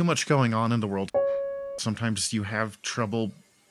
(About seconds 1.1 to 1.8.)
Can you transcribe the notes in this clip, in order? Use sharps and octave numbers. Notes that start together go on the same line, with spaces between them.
C#5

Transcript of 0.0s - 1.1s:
much going on in the world,